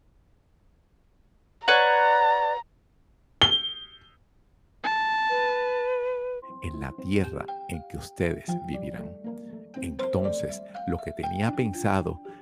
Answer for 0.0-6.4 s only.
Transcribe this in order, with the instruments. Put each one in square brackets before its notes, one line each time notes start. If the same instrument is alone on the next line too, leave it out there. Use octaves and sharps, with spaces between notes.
[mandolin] B4 C#5 F#5 [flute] D5 [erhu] A#5
[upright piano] G7
[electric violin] A5
[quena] B4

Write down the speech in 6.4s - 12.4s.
en la tierra en que ustedes vivirán. Entonces, lo que tenía pensado